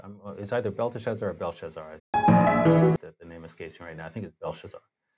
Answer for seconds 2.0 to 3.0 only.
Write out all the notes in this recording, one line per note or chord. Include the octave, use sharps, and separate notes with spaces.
G#5
A#1
E5
E3
F#4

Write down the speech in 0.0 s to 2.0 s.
Uh, it's either Belteshazzar or Belshazzar.